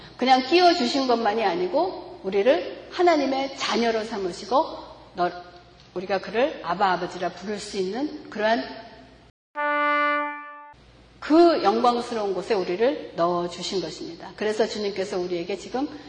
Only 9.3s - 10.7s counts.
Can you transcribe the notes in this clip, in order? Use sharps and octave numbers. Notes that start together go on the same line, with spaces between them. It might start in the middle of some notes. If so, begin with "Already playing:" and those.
D4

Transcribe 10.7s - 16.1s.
그 영광스러운 곳에 우리를 넣어 주신 것입니다. 그래서 주님께서 우리에게 지금